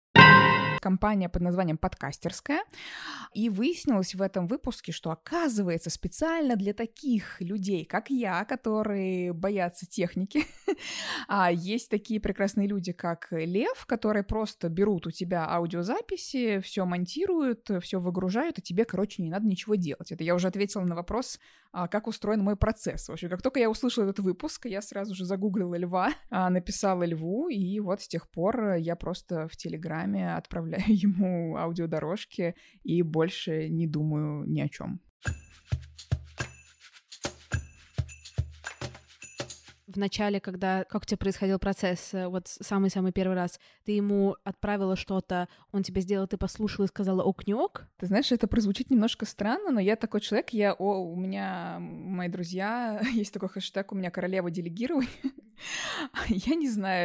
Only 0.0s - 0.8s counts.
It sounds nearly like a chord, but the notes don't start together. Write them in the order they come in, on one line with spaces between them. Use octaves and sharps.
A#5 C5 B5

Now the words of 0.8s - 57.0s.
компания под названием «Подкастерская», и выяснилось в этом выпуске, что, оказывается, специально для таких людей, как я, которые боятся техники, а есть такие прекрасные люди, как Лев, которые просто берут у тебя аудиозаписи, все монтируют, все выгружают, и тебе, короче, не надо ничего делать. Это я уже ответила на вопрос, а, как устроен мой процесс. В общем, как только я услышала этот выпуск, я сразу же загуглила Льва, а, написала Льву, и вот с тех пор я просто в Телеграме отправляю ему аудиодорожки и больше не думаю ни о чем. В начале, когда, как у тебя происходил процесс, э, вот самый-самый первый раз, ты ему отправила что-то, он тебе сделал, ты послушала и сказала ок не ок? Ты знаешь, это прозвучит немножко странно, но я такой человек, я, о, у меня, мои друзья, есть такой хэштег, у меня королева делегирования. Я не знаю,